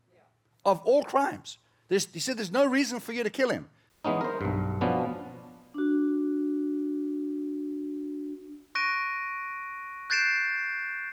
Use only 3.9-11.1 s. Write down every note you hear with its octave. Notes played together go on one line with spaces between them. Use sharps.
E3 G#3 B3 C#4 D#4
A#4 C5
B1 G2
B2 F3 B3 C#4 D4
D4 F#4
C#6 F#6 A#6 D7 D#7
F#6 G6 A6 C7 D7 E7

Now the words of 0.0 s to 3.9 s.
of all crimes. There's, he said, There's no reason for you to kill him.